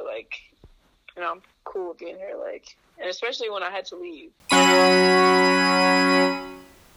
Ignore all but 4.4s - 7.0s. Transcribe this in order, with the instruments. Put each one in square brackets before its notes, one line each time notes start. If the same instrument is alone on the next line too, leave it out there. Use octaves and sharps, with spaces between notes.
[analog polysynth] F#3 C#4 B5 D#7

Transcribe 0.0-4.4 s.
Like you know cool being here. Like and especially when I had to leave,